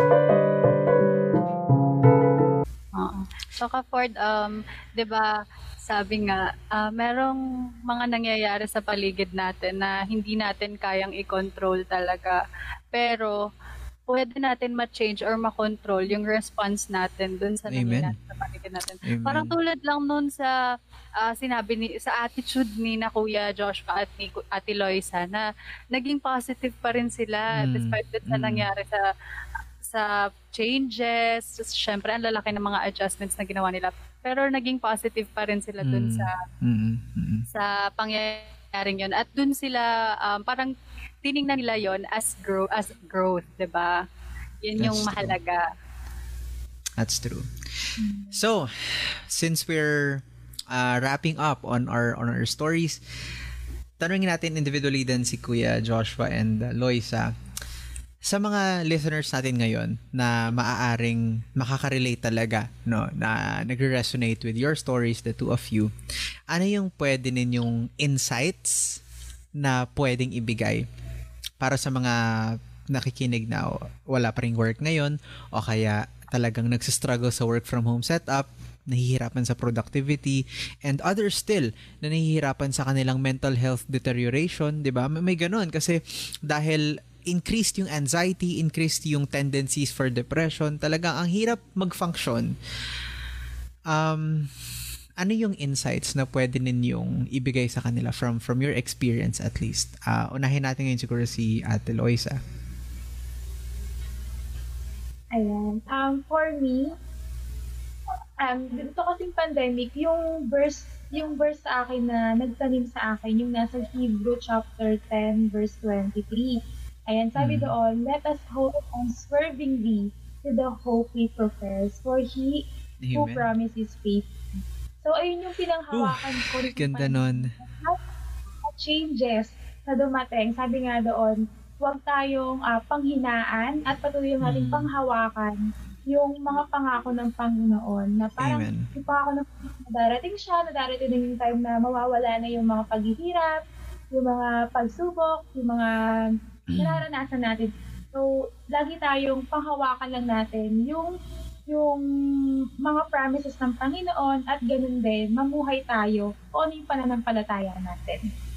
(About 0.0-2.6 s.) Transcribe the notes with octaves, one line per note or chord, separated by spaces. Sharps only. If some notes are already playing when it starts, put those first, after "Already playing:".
Already playing: D3 B4 C#5
C5 D5
G3 C#5 D#5
D3 C5 D5
B4 C#5
G3
F3
C#3
C#3 A4 B4
A4 B4
F3 A4 B4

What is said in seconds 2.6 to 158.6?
Oo. So, ka-Ford, um, di ba, sabi nga, ah, merong mga nangyayari sa paligid natin na hindi natin kayang i-control talaga. Pero, pwede natin ma-change or ma-control yung response natin dun sa nangyayari sa paligid natin. Amen. Parang tulad lang nun sa ah, sinabi ni sa attitude ni na Kuya Joshua at ni Ate Loisa na naging positive pa rin sila Mm, despite dun sa mm. nangyari sa sa changes. Siyempre, ang lalaki ng mga adjustments na ginawa nila. Pero naging positive pa rin sila dun Mm. sa Mm-mm. Mm-mm. sa pangyayaring yon at dun sila um, parang tiningnan nila yon as grow as growth 'di ba yun yung That's true. mahalaga That's true. So, since we're uh, wrapping up on our on our stories, tanungin natin individually din si Kuya Joshua and uh, Loisa. Sa mga listeners natin ngayon na maaaring makaka-relate talaga, no, na nagre-resonate with your stories, the two of you, ano yung pwede ninyong insights na pwedeng ibigay para sa mga nakikinig na wala pa ring work ngayon o kaya talagang nagsistruggle sa work from home setup, nahihirapan sa productivity, and others still na nahihirapan sa kanilang mental health deterioration, di ba? May, may ganun kasi dahil increased yung anxiety, increased yung tendencies for depression, talagang ang hirap mag-function. Um, ano yung insights na pwede ninyong ibigay sa kanila from from your experience at least? Ah, unahin natin ngayon siguro si Ate Loisa. Ayan. Um, for me, um, dito kasing pandemic, yung verse, yung verse sa akin na nagtanim sa akin, yung nasa Hebrew chapter 10, verse 23. Ayan, sabi Mm. doon, Let us hope unswervingly to the hope we profess, for He who Amen. promises faith. So, ayun yung pinanghawakan ko. rin sa Ganda nun. changes na dumating, sabi nga doon, huwag tayong ah, panghinaan at patuloy nating Mm. panghawakan yung mga pangako ng Panginoon na parang Amen. yung pangako ng Panginoon na darating siya, na darating din yung time na mawawala na yung mga paghihirap, yung mga pagsubok, yung mga nararanasan natin. So, lagi tayong panghawakan lang natin yung yung mga promises ng Panginoon at ganun din, mamuhay tayo kung ano yung pananampalataya natin.